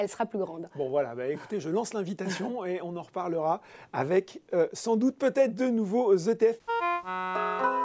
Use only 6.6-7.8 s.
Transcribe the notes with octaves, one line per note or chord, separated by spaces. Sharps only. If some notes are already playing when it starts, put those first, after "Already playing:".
A#4
F4
F#3
G#4 E5
C4 B4